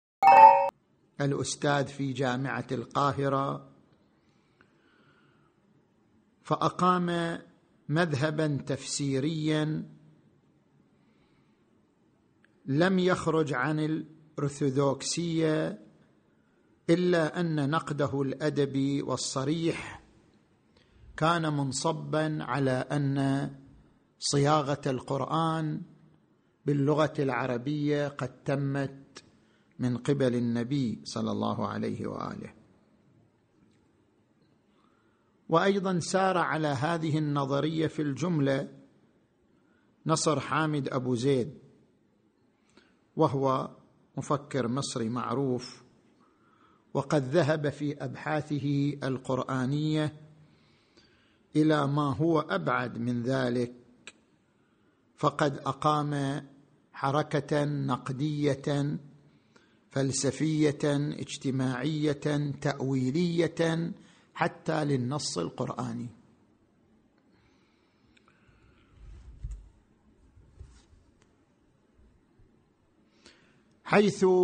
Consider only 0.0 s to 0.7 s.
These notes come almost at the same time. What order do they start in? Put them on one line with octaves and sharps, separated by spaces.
G5 A#5 C#5 A5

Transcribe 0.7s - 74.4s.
الأستاذ في جامعة القاهرة. فأقام مذهبا تفسيريا لم يخرج عن الأرثوذكسية إلا أن نقده الأدبي والصريح. كان منصبا على أن صياغة القرآن باللغة العربية قد تمت من قبل النبي صلى الله عليه وآله. وأيضا سار على هذه النظرية في الجملة نصر حامد أبو زيد وهو مفكر مصري معروف وقد ذهب في أبحاثه القرآنية إلى ما هو أبعد من ذلك. فقد أقام حركة نقدية فلسفية اجتماعية تأويلية حتى للنص القرآني. حيث